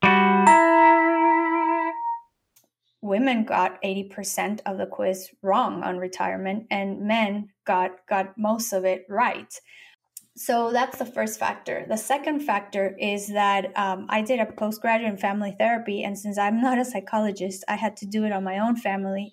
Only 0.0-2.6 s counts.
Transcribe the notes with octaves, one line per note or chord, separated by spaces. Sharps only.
G3 F#4
E4 A#5